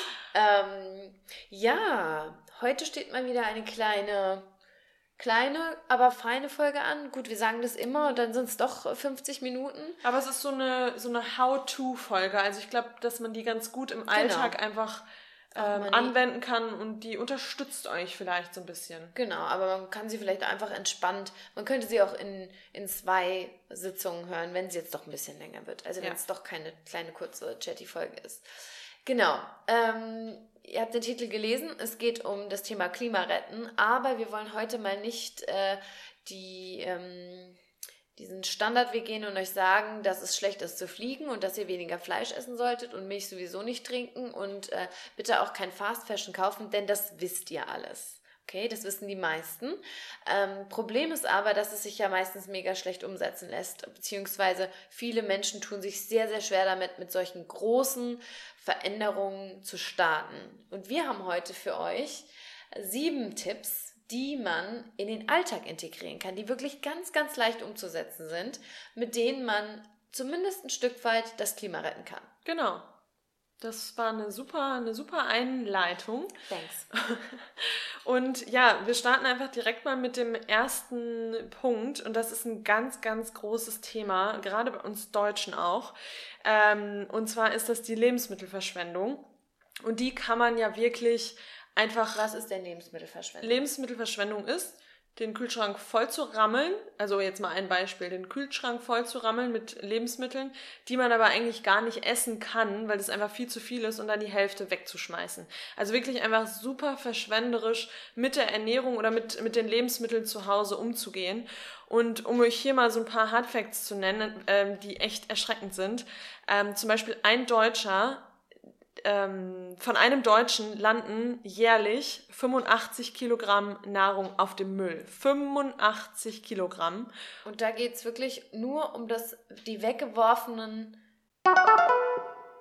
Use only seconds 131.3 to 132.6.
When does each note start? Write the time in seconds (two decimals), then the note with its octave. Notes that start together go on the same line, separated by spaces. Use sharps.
131.46 F#4
131.56 F#5
131.67 A4
131.78 F5
131.89 B4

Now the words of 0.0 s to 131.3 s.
Ähm, ja, heute steht mal wieder eine kleine, kleine, aber feine Folge an. Gut, wir sagen das immer und dann sind es doch 50 Minuten. Aber es ist so eine, so eine How-To-Folge. Also ich glaube, dass man die ganz gut im Alltag einfach ähm, anwenden kann und die unterstützt euch vielleicht so ein bisschen. Genau, aber man kann sie vielleicht einfach entspannt, man könnte sie auch in, in zwei Sitzungen hören, wenn sie jetzt doch ein bisschen länger wird. Also wenn Ja. es doch keine kleine kurze Chatty-Folge ist. Genau. Ähm, ihr habt den Titel gelesen, es geht um das Thema Klimaretten, aber wir wollen heute mal nicht äh, die ähm, diesen Standardweg gehen und euch sagen, dass es schlecht ist zu fliegen und dass ihr weniger Fleisch essen solltet und Milch sowieso nicht trinken und äh, bitte auch kein Fast Fashion kaufen, denn das wisst ihr alles. Okay, das wissen die meisten. Ähm, Problem ist aber, dass es sich ja meistens mega schlecht umsetzen lässt, beziehungsweise viele Menschen tun sich sehr, sehr schwer damit, mit solchen großen Veränderungen zu starten. Und wir haben heute für euch sieben Tipps, die man in den Alltag integrieren kann, die wirklich ganz, ganz leicht umzusetzen sind, mit denen man zumindest ein Stück weit das Klima retten kann. Genau. Das war eine super, eine super Einleitung. Thanks. Und ja, wir starten einfach direkt mal mit dem ersten Punkt. Und das ist ein ganz, ganz großes Thema, gerade bei uns Deutschen auch. Ähm, und zwar ist das die Lebensmittelverschwendung. Und die kann man ja wirklich einfach Was ist denn Lebensmittelverschwendung? Lebensmittelverschwendung ist, den Kühlschrank voll zu rammeln, also jetzt mal ein Beispiel, den Kühlschrank voll zu rammeln mit Lebensmitteln, die man aber eigentlich gar nicht essen kann, weil das einfach viel zu viel ist und dann die Hälfte wegzuschmeißen. Also wirklich einfach super verschwenderisch mit der Ernährung oder mit, mit den Lebensmitteln zu Hause umzugehen. Und um euch hier mal so ein paar Hardfacts zu nennen, ähm, die echt erschreckend sind, ähm, zum Beispiel ein Deutscher ähm, von einem Deutschen landen jährlich 85 Kilogramm Nahrung auf dem Müll. 85 Kilogramm. Und da geht's wirklich nur um das, die weggeworfenen,